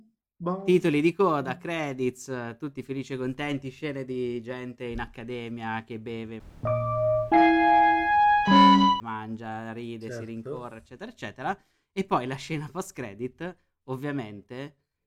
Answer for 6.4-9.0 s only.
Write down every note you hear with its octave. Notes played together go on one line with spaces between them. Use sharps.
A#2 D#5 D6
E4 F5 G#5 C7
G3 C#4 B5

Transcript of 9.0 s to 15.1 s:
mangia, ride, si Certo. rincorre, eccetera, eccetera. E poi la scena post-credit, ovviamente,